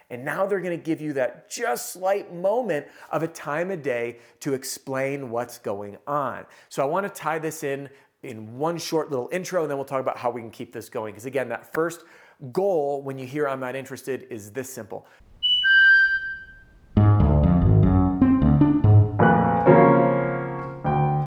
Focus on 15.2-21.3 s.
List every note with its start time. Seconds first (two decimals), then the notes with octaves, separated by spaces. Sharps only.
15.43 F#7
15.63 G6
16.97 G#2
17.20 D2
17.43 F2
17.62 G#1
17.83 F#2
18.21 C4
18.42 D2
18.61 D4
18.84 G#2
19.19 A#1 F2 A3 B4 F#6
19.66 C#3 F3 F#3 A#3 C4 C#4
20.85 D2 G5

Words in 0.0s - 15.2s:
And now they're going to give you that just slight moment of a time of day to explain what's going on. So I want to tie this in in one short little intro, and then we'll talk about how we can keep this going. Because again, that first goal when you hear I'm not interested is this simple